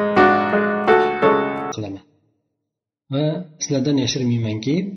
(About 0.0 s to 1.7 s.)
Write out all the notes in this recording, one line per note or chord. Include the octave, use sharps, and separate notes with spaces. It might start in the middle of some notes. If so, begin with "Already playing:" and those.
Already playing: G#2 G#3
G#2 D4 F#4
G#3
D2 F#4 A4
C#3 G#3 A4 C#5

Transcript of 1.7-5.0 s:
qilaman. Va sizlardan yashirmaymanki